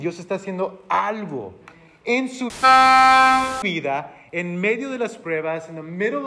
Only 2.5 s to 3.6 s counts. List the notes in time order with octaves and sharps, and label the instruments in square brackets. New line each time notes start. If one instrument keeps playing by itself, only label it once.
[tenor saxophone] C4